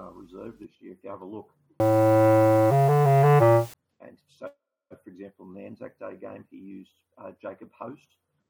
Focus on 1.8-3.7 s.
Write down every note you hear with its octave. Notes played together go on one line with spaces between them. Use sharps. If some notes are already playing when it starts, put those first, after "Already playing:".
Already playing: A2
C#3
D3
C#3
D3
A#2